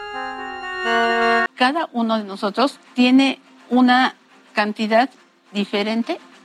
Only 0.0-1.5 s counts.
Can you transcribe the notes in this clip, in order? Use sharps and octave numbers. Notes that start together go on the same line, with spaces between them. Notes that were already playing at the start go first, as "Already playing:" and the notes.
Already playing: G#4 F6
C4
F#4
F#4
A#3 F#6
F6
F#4
F6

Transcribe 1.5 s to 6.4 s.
cada uno de nosotros tiene una cantidad diferente